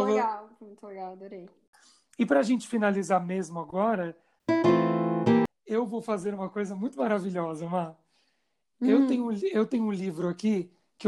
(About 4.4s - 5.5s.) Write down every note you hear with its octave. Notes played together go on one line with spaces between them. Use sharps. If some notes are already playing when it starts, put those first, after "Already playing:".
E4
E3 A3 C4 F4
E3 A#3 G4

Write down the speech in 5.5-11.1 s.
eu vou fazer uma coisa muito maravilhosa, Má. Eu Hum. tenho, um eu tenho um livro aqui que